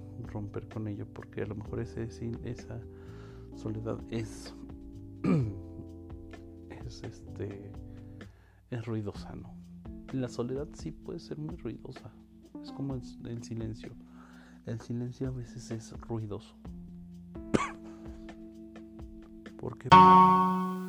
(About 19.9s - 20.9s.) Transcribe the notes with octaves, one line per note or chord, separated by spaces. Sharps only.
F#3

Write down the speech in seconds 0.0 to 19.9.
romper con ello, porque a lo mejor ese, esa soledad es, es este, es ruidosa, ¿no? La soledad sí puede ser muy ruidosa, es como el silencio. El silencio a veces es ruidoso. ¿Por qué?